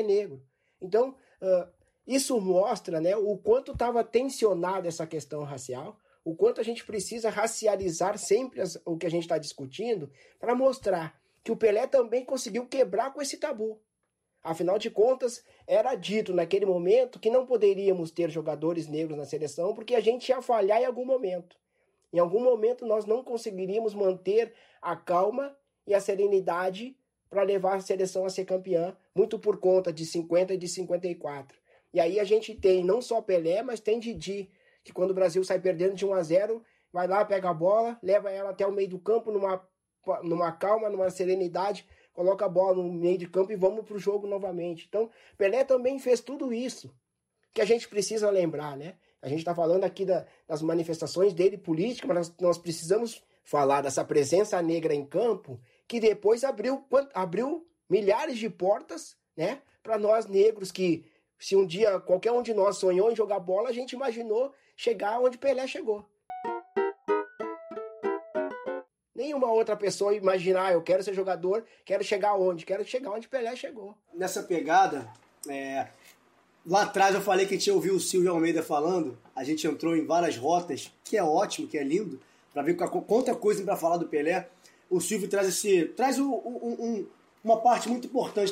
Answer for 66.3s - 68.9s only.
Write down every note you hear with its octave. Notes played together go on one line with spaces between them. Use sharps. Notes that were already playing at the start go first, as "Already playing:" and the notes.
Already playing: F#5
F4 A#4
E4 G4 A#4
D#4 G#4 B4
E4 A4 E5
E4
A4
E4 G4 A#4 E5
C#4 F#4 A#4 D#5
B4
C#4 F#4 A4 C5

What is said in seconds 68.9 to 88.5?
Nenhuma outra pessoa imaginar, ah, eu quero ser jogador, quero chegar onde? Quero chegar onde Pelé chegou. Nessa pegada, é, lá atrás eu falei que a gente ouviu o Silvio Almeida falando, a gente entrou em várias rotas, que é ótimo, que é lindo, para ver quanta coisa para falar do Pelé. O Silvio traz esse traz um, um, uma parte muito importante